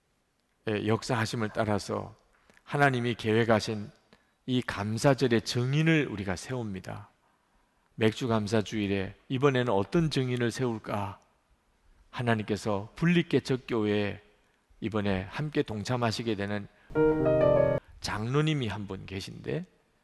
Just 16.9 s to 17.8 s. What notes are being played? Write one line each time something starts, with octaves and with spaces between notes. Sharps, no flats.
D#3 A#4
A#4
C3
D#5
F2 D5
C#5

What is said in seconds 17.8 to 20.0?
장로님이 한 분 계신데